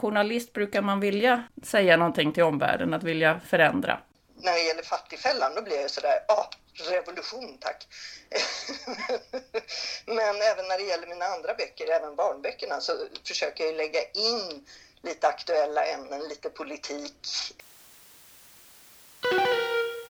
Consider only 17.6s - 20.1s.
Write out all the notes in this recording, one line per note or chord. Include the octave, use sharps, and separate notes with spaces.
B4
F#4
G5
B4
A#4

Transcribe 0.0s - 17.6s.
journalist brukar man vilja säga någonting till omvärlden, att vilja förändra. när det gäller fattigfällan, då blir jag sådär, ja, revolution tack. Men även när det gäller mina andra böcker, även barnböckerna, så försöker jag lägga in lite aktuella ämnen, lite politik.